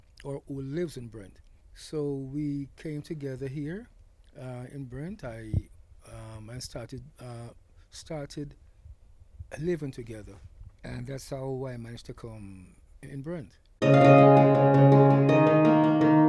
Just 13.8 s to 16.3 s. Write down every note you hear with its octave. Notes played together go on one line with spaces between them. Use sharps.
C#3 D#5
F5
C#3 D#5
G#3
G#3
C#3
C#3
G#3
G#3
D#3 D#5
D#3
A#3
A#3
D#3